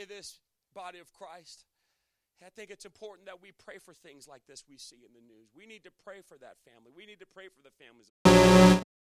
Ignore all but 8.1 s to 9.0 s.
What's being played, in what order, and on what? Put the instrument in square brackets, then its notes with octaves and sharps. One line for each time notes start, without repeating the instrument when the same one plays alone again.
[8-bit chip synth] A#1 F#3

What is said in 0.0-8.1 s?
this, body of Christ. I think it's important that we pray for things like this we see in the news. We need to pray for that family. We need to pray for the families